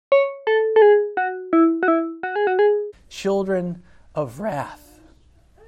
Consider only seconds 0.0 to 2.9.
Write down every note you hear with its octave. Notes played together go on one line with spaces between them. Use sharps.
C#5
A4
A4
G#4
F#4
E4
F#4
E4
F#4
G#4
F#4
G#4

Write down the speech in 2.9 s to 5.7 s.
children of wrath.